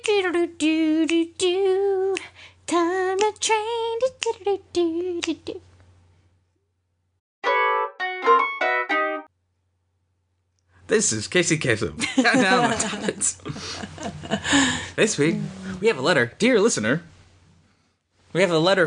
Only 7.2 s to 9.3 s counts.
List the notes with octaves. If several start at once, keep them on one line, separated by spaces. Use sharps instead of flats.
G4 A4 B4 C#5
F#4
C4 F4 A#4
C#6
F#4 B4 D#5 E5
D#4 G4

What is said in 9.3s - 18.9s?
This is Casey Kasem. Countdown with Muppets. this week, we have a letter. Dear listener, we have a letter